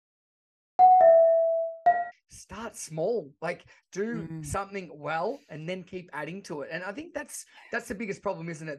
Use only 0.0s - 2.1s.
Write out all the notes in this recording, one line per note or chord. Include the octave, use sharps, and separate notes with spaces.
F#5
E5
F5